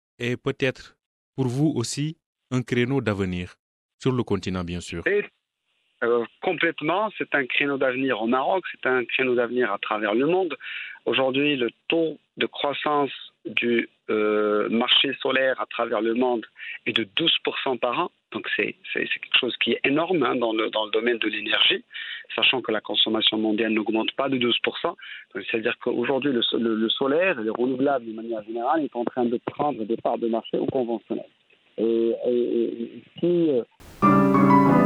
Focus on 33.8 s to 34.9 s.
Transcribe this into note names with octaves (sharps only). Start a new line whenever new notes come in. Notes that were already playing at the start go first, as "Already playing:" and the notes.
C#3 G3 D4 D6
C#3 G3 D4 C#6
B5
E3 G3 B3 D4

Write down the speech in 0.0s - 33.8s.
est peut-être pour vous aussi un créneau d'avenir sur le continent, bien sûr. Euh, complètement, c'est un créneau d'avenir au Maroc, c'est un créneau d'avenir à travers le monde. Aujourd'hui, le taux de croissance du euh, marché solaire à travers le monde est de 12% par an. Donc c'est quelque chose qui est énorme hein, dans, le, dans le domaine de l'énergie, sachant que la consommation mondiale n'augmente pas de 12%. C'est-à-dire qu'aujourd'hui, le, le, solaire et le renouvelable de manière générale est en train de prendre des parts de marché au conventionnel. Et, et, qui, euh,